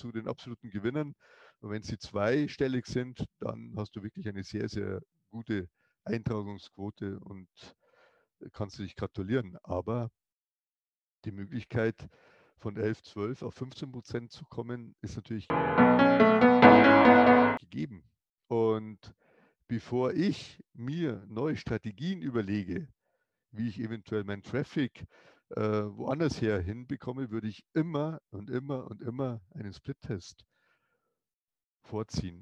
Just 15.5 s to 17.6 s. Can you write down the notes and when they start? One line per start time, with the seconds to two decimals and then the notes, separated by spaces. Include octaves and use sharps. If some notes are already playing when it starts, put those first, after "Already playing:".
Already playing: E1 D#2 C#3 E3
15.78 B1 B2 B3
15.99 C#4
16.20 A3
16.41 B3
16.62 A1 G#2 E3 B3
16.84 C#4
17.05 B3
17.26 B3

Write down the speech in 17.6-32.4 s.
gegeben. Und bevor ich mir neue Strategien überlege, wie ich eventuell meinen Traffic äh, woanders her hinbekomme, würde ich immer und immer und immer einen Split-Test vorziehen.